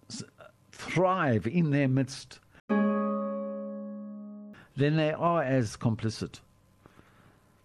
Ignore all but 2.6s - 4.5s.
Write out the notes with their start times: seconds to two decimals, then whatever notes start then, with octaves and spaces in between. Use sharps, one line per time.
2.69 G#3 C#4 G#4